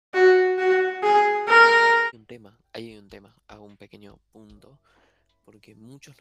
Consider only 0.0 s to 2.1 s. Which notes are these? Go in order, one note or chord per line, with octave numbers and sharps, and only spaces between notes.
F#4
F#4
G#4
A#4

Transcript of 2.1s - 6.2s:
un tema, ahí hay un tema, hago un pequeño punto, porque muchos